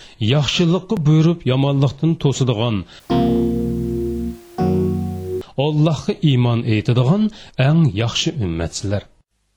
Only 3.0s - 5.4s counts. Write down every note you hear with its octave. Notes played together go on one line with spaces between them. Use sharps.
C#2 C3 F3 A#3 F4
F#2 D#3 F#3 A#3 F#4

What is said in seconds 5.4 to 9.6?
allohga iymon etadigan eng yaxshi ummatsizlar.